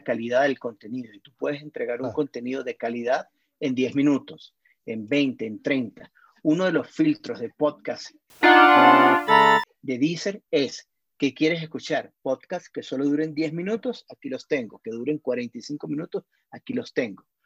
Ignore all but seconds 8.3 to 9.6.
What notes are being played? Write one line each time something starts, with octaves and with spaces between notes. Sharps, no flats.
D4 D#4 F4 F#5
C3 B3 C#4
C#3 G#3 A4 A#5 B5 A6